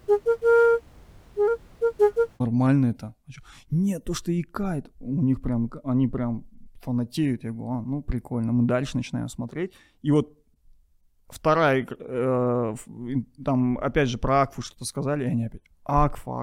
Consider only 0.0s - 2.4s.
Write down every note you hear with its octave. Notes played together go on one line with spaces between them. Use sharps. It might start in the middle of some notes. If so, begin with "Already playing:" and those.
G#4
A#4
A#4
G#4
A#4
A#4
G#4
A#4